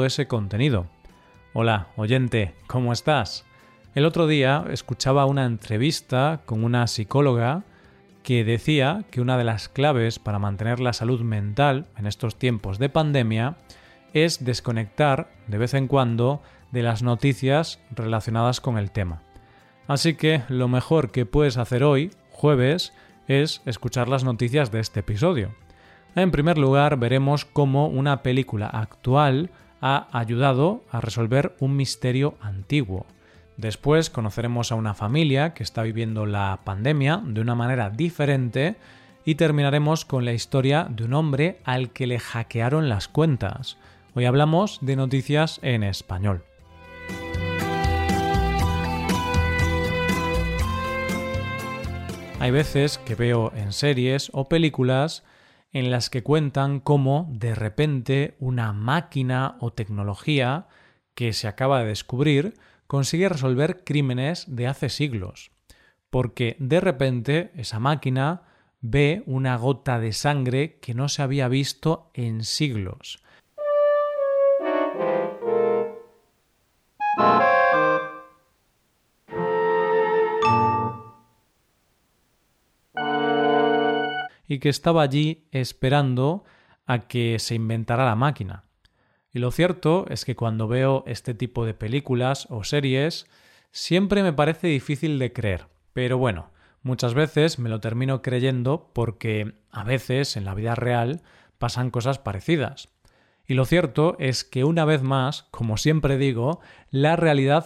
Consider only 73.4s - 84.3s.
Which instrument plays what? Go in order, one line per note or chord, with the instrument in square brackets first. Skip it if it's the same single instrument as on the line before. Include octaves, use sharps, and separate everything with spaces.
[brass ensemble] D5
C#5
D4 D#4 F#4 C#5 D5 E5
E3 F3 G3 G#3 G4 C5
B2 G#3 F4 A4 A#4
[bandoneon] G#5
F#2 B2 G#3 A3 F4 E6
C5 C#5 F5 G5
D#3 C5 D6
[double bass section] F3 [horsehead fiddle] A4 A#5
[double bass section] G2 A#2 [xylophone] A5 D6
[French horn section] D3 A#3 [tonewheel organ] F#5